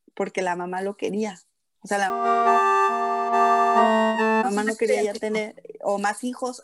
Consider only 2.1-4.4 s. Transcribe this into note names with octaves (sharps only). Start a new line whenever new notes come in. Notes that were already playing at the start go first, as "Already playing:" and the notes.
Already playing: A#3 G4
A#4
G4 A5
A#3
G4 A5
A3 A#5
A3 A5